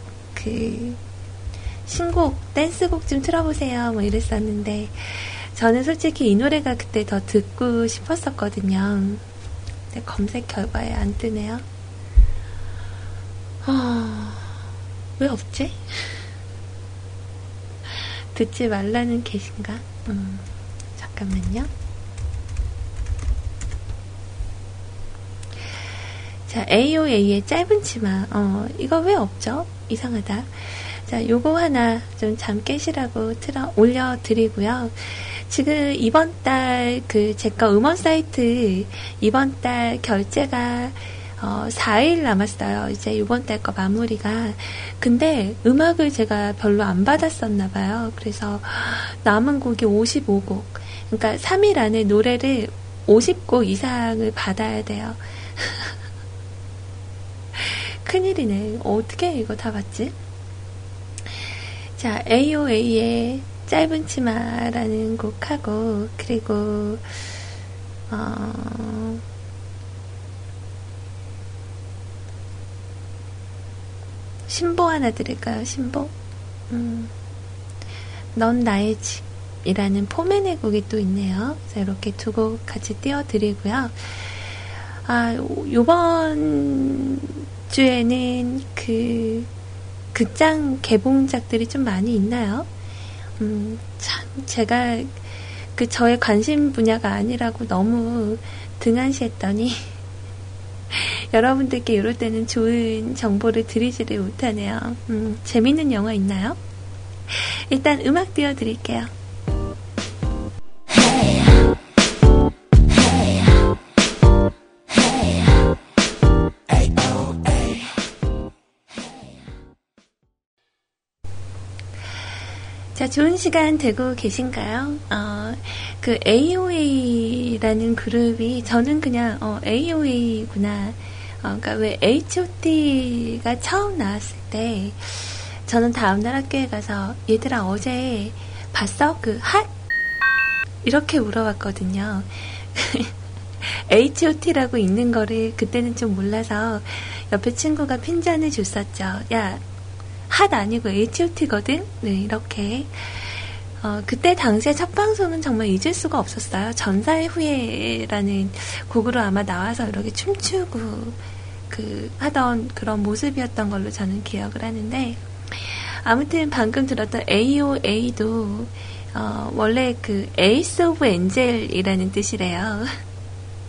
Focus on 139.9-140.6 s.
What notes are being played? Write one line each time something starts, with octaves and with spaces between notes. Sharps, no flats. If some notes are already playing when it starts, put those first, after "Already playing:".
Already playing: A#6
C#6 G6 A#6
E7